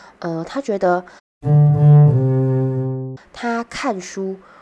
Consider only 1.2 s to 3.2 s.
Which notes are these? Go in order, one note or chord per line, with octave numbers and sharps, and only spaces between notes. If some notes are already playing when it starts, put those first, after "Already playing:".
D3
D3
C3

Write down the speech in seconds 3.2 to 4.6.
他看书